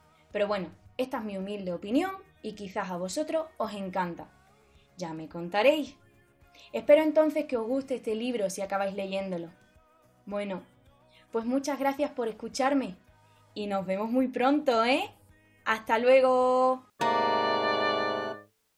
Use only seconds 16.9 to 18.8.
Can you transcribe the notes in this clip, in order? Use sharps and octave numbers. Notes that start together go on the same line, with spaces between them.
G#2 C3 A3 A#3 D5 F#6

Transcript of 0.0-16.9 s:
Pero bueno, esta es mi humilde opinión y quizás a vosotros os encanta. Ya me contaréis. Espero entonces que os guste este libro si acabáis leyéndolo. Bueno, pues muchas gracias por escucharme y nos vemos muy pronto, ¿eh? Hasta luego.